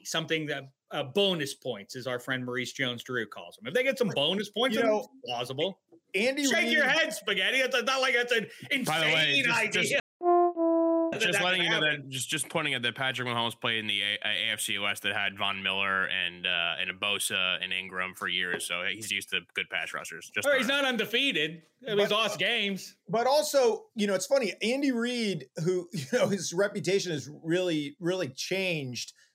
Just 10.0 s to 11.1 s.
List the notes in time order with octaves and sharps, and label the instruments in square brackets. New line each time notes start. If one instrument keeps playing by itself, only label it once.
[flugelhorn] F4
E4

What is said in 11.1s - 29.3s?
Just, just letting you know that just just pointing at that Patrick Mahomes played in the a- AFC West that had Von Miller and uh, and Bosa and Ingram for years, so he's used to good pass rushers. Just he's not undefeated. But, he's lost games, but also you know it's funny. Andy Reid, who you know his reputation has really really changed